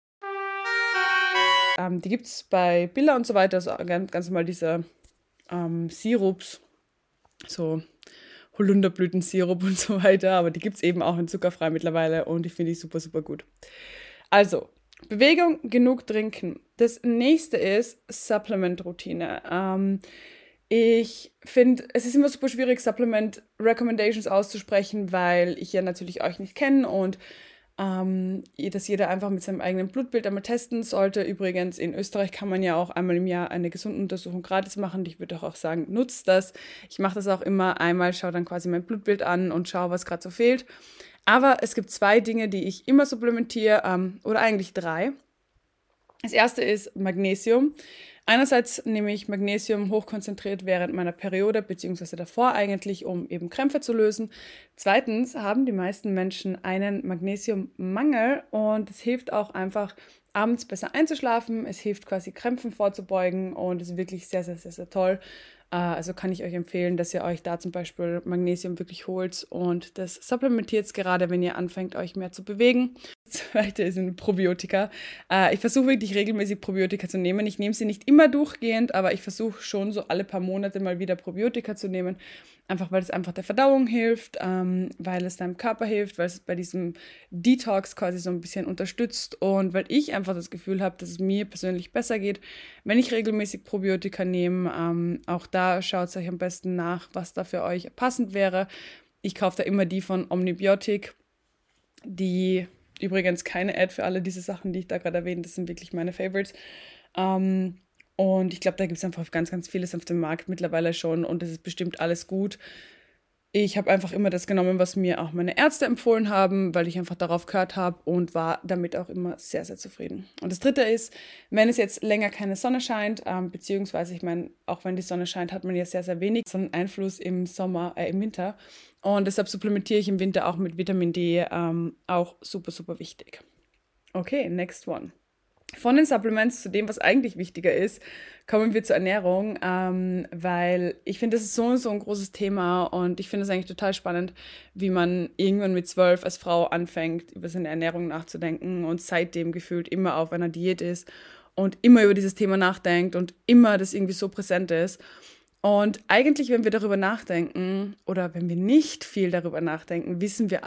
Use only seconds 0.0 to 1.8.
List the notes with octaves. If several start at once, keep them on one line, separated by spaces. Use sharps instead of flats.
G4
A#4
F#4 G5
C#5 B5